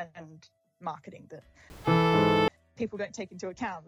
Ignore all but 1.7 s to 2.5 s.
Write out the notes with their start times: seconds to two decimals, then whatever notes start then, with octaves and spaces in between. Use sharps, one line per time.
1.86 E3 A4
2.13 G#2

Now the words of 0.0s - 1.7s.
and marketing that